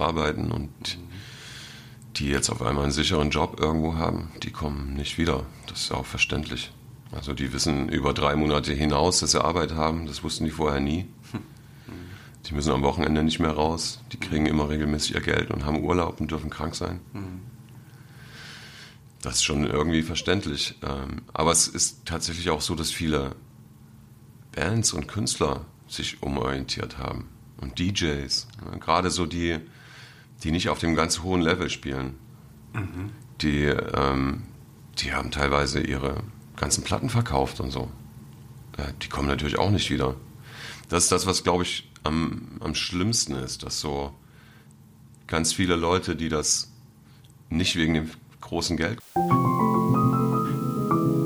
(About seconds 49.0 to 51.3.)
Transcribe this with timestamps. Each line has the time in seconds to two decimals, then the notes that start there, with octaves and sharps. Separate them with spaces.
49.16 F3 G5
49.31 C3 C#6
49.45 C3 C6
49.59 A3 B5
49.74 F3 C#6
49.89 C3
49.94 D#6
50.03 C3
50.13 E6
50.19 A3
50.32 E3 D#6
50.47 C#3
50.61 B3
50.77 G#3
50.90 E3 D6
51.05 C#3